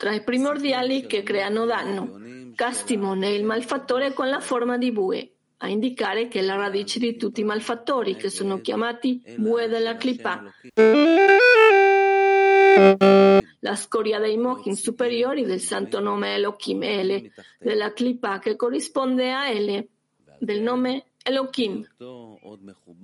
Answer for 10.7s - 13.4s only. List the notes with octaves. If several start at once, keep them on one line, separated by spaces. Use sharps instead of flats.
A3
D4
E4
G4
G4
B4
A4
G4
G3
G3